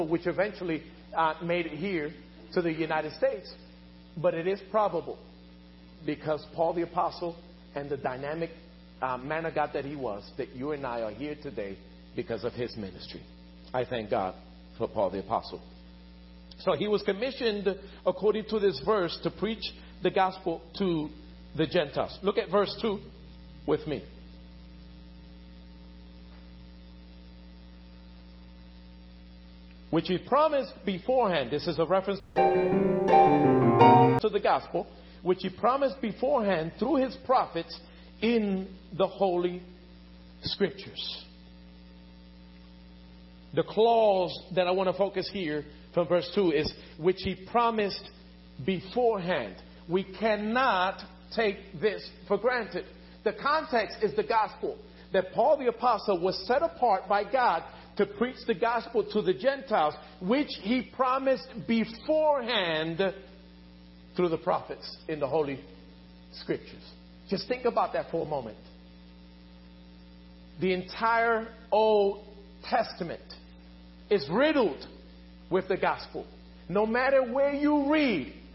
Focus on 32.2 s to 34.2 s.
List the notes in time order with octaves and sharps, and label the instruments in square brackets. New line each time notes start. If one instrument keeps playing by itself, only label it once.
[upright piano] F#3 [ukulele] A4 C5 D#5 G5
[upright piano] F#3
G3
[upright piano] F#3 [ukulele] A4 C5 D#5 G5
[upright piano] D3
C3
A#2
[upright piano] C3 [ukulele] A#4 D#5 F#5 A#5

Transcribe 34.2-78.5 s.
to the gospel, which he promised beforehand through his prophets in the Holy Scriptures. The clause that I want to focus here from verse 2 is which he promised beforehand. We cannot take this for granted. The context is the gospel that Paul the apostle was set apart by God to preach the gospel to the Gentiles, which he promised beforehand through the prophets in the Holy Scriptures. Just think about that for a moment. The entire Old Testament is riddled with the gospel. No matter where you read,